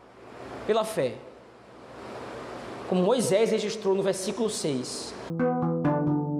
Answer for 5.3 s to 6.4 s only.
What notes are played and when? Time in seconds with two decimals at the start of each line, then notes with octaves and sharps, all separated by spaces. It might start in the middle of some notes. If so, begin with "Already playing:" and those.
Already playing: E3
5.40 B3
5.62 E3
5.84 D3 D4
6.07 D3